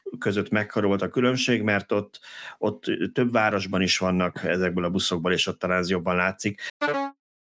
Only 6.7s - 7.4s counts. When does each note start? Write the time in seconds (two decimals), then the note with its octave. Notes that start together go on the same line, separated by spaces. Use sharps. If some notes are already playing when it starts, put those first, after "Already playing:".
6.82 D4
6.87 D3
6.93 C#4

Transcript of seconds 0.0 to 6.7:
között mekkora a különbség, mert ott, ott több városban is vannak ezekből a buszokból, és ott talán ez jobban látszik.